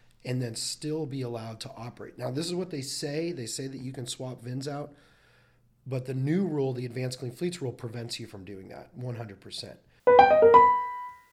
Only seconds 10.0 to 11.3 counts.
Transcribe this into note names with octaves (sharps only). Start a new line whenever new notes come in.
B4
G5
D#5
A#4
B5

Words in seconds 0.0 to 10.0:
and then still be allowed to operate. Now, this is what they say. They say that you can swap VINs out, but the new rule, the Advanced Clean Fleets rule, prevents you from doing that 100%.